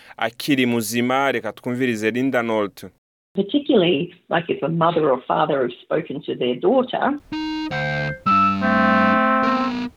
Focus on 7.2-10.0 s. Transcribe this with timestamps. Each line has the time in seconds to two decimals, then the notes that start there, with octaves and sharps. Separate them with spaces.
7.33 D#4
7.71 D2 C5 F#5
8.27 G3 D4 E6
8.63 A3 C4
9.43 B3 A#4